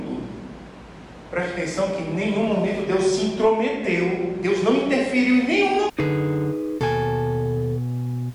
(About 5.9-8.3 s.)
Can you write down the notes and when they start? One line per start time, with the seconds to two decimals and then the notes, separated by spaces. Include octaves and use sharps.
5.99 F#2 D3 D#4 G#4 B4
6.81 D#2 B2 A4 G#5